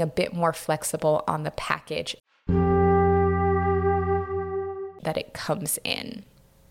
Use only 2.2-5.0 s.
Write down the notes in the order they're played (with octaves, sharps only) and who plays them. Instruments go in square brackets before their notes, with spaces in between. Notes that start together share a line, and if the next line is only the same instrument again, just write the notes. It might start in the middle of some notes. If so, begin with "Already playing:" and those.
[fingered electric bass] F2 [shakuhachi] G4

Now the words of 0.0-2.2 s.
a bit more flexible on the package